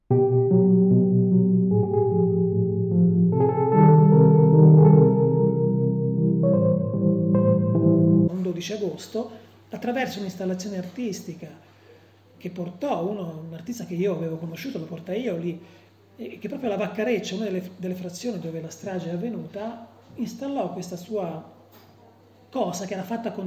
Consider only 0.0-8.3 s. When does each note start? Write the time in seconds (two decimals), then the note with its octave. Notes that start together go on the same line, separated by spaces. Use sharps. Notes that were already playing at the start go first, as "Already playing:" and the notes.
0.11 B2 G4
0.51 F#3
0.91 B2
1.32 F#3
1.71 A2 G#4
1.83 G4
1.94 G#4
2.11 F3
2.52 A2
2.91 F3
3.32 C3 A4
3.41 G#4
3.49 A4
3.72 D#3 G3 A4
4.12 C3 A#4
4.53 D#3 G3
4.77 G#4
4.85 A4
4.93 C3 A#4
5.33 E3 G3
5.73 C3
6.14 E3 G3
6.43 C#5
6.53 A2 C5
6.94 E3 G3
7.34 A2 C5
7.75 E3 G3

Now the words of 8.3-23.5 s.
un 12 agosto, attraverso un'installazione artistica che portò uno, un artista che io avevo conosciuto, lo portai io lì, che proprio la Vaccareccia, una delle, delle frazioni dove la strage è avvenuta, installò questa sua cosa che era fatta con